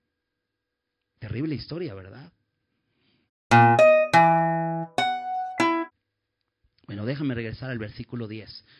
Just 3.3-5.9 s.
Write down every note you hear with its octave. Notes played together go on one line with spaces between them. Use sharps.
A#2
D#5
E3
F#5
E4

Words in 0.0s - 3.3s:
Terrible historia, ¿verdad?